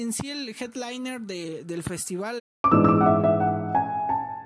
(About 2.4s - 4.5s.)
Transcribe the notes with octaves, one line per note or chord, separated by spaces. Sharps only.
D6
G#2 E3 G#3 B3 D4 E6
E6
D6
F#5
E5
E5
F#5
G#5
A5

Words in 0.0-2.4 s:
en sí el headliner de, del festival